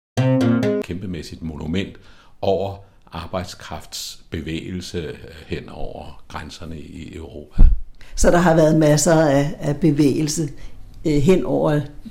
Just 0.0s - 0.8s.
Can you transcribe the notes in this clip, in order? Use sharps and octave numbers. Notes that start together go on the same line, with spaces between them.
C3
A#2
G#3